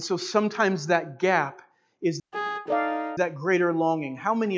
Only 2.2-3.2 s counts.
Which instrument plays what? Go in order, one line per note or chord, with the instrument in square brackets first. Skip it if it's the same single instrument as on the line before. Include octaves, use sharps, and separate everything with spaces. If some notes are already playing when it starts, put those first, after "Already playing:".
[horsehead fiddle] G#4
[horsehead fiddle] D#4 [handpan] A4 D5 F5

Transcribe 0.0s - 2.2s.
so sometimes that gap is